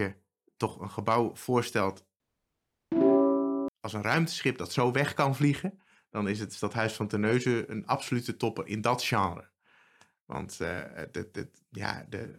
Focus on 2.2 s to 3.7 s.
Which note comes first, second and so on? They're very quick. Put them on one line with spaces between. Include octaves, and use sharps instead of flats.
E4 C#4 G4